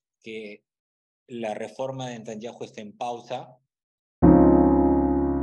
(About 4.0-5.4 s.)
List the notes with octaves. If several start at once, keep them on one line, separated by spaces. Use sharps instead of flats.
C#2 C#3 F3 C4 D#4